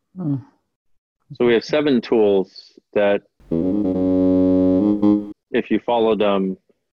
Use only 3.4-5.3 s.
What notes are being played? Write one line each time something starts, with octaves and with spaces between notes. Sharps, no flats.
E2
F#2
G#2
F#2
F#2
G#2
G#2